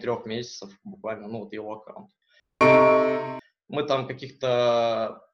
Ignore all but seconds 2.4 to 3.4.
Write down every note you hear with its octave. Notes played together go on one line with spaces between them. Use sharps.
C3 D#4 A4 C#6 D7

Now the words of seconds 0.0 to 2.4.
трех месяцев, буквально, ну вот его аккаунт.